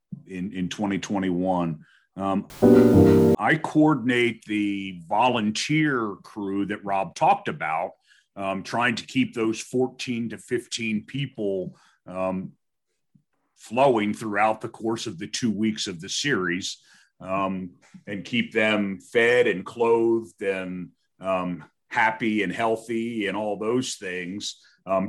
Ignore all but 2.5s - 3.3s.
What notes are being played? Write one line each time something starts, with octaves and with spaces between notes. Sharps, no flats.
A#2 F#3 B3 D4 G4
G2 E3 G3 A#3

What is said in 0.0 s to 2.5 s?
in in twenty twenty one. Um,